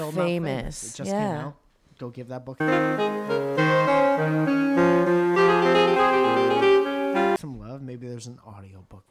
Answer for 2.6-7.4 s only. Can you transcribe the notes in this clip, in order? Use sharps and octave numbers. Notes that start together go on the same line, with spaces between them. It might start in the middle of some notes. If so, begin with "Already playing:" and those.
Already playing: D#3
C4 F4
G#3 G#4
C#3 A#4
D#3 C5
C#4
D#3
C#4
F3
F3
F3 G4
G#4
C4 G4
G#4
G4
C4 G#4
G4
A#2 G#4
G4
G#4
C#4
G4
C#4
G3 F4